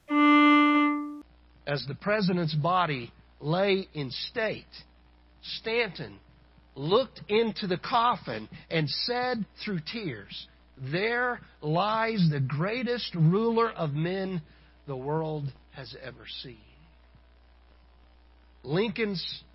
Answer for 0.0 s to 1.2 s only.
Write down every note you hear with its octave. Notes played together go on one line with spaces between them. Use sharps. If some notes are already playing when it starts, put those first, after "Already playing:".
D4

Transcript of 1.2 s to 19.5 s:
as the president's body lay in state, Stanton looked into the coffin and said through tears, There lies the greatest ruler of men the world has ever seen. Lincoln's